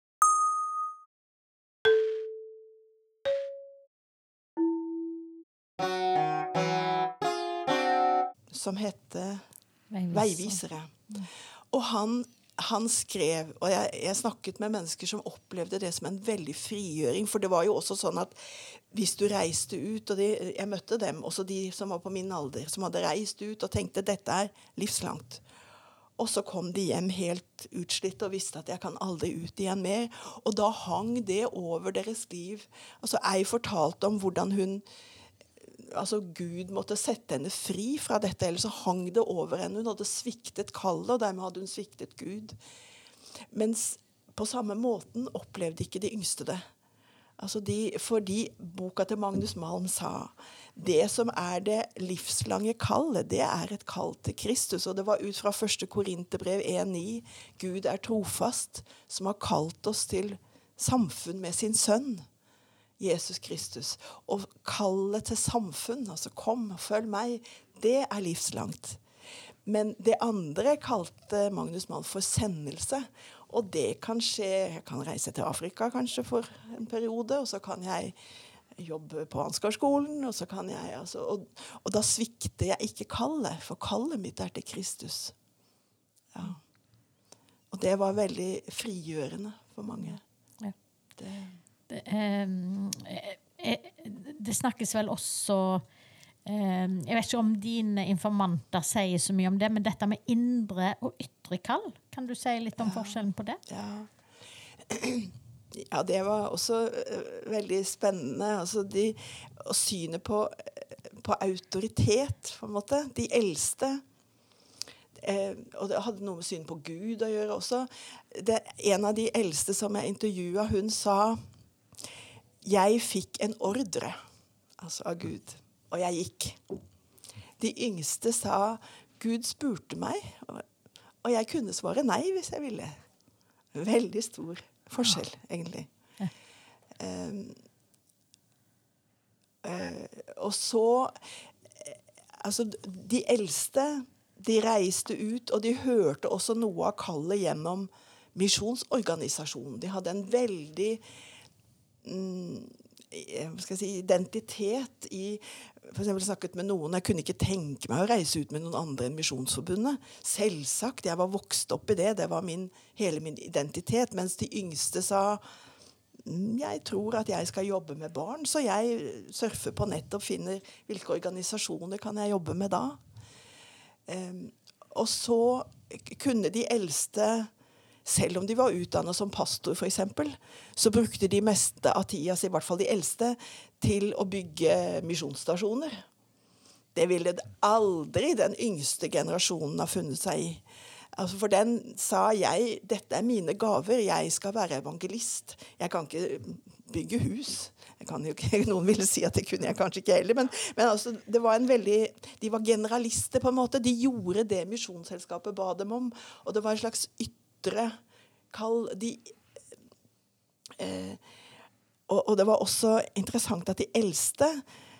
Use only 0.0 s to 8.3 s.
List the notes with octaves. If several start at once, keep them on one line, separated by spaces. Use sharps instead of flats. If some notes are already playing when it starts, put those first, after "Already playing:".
D#6
A4
C#5
E4
F#3 F#4
D#3
E3 F#3
F4 G#4
C4 D4 F#4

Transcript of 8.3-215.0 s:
som hette Veiviser. Veivisere. Og han, han skrev Og jeg, jeg snakket med mennesker som opplevde det som en veldig frigjøring. For det var jo også sånn at hvis du reiste ut Og de, jeg møtte dem, også de som var på min alder, som hadde reist ut og tenkte dette er livslangt. Og så kom de hjem helt utslitt og visste at jeg kan aldri ut igjen mer. Og da hang det over deres liv. Altså, Ei fortalte om hvordan hun altså Gud måtte sette henne fri fra dette, ellers så hang det over henne. Hun hadde sviktet kallet, og dermed hadde hun sviktet Gud. Mens på samme måten opplevde ikke de yngste det. Altså de, fordi boka til Magnus Malm sa det som er det livslange kallet, det er et kall til Kristus. Og det var ut fra første Korinterbrev 1,9. Gud er trofast, som har kalt oss til samfunn med sin sønn. Jesus Kristus. Og kallet til samfunn, altså 'kom, følg meg', det er livslangt. Men det andre kalte Magnus Malm for sendelse. Og det kan skje Jeg kan reise til Afrika kanskje for en periode, og så kan jeg jobbe på Ansgarskolen. Og, så kan jeg, altså, og, og, da svikter jeg ikke kallet, for kallet mitt er til Kristus. Ja. Og det var veldig frigjørende for mange. Ja. Det. Det, eh, det snakkes vel også jeg vet ikke om dine informanter sier så mye om det, men dette med indre og ytre kall, kan du si litt om ja. forskjellen på det? Ja. ja. det var også uh, veldig spennende. Altså de, og synet på, på, autoritet, på en måte. De eldste. Uh, og det hadde noe med synet på Gud å gjøre også. Det, en av de eldste som jeg intervjua, hun sa Jeg fikk en ordre, altså av Gud og jeg gikk. De yngste sa Gud spurte meg, og jeg kunne svare nei hvis jeg ville. Veldig stor forskjell, egentlig. Ja. Um, uh, og så Altså, de eldste, de reiste ut, og de hørte også noe av kallet gjennom misjonsorganisasjonen. De hadde en veldig mm, si, identitet i for snakket med noen Jeg kunne ikke tenke meg å reise ut med noen andre enn Misjonsforbundet. Selvsagt. Jeg var vokst opp i det. Det var min, hele min identitet. Mens de yngste sa mm, jeg tror at jeg skal jobbe med barn, så jeg surfer på nett og finner hvilke organisasjoner kan jeg jobbe med da. Um, og så kunne de eldste selv om de var utdannet som pastor, f.eks., så brukte de meste av tida si, i hvert fall de eldste, til å bygge misjonsstasjoner. Det ville aldri den yngste generasjonen ha funnet seg i. Altså for den sa jeg dette er mine gaver, jeg skal være evangelist. Jeg kan ikke bygge hus. Ikke, noen ville si at det kunne jeg kanskje ikke heller. Men, men altså, det var en veldig, de var generalister, på en måte. De gjorde det Misjonsselskapet ba dem om. Og det var en slags ytre ytre kall de eh, og, og, det var også interessant at de eldste